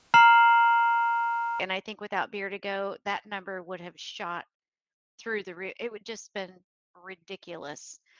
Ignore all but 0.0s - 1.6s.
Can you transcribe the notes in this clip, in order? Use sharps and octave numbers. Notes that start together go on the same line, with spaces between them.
A#5 F6 C7 E7 F#7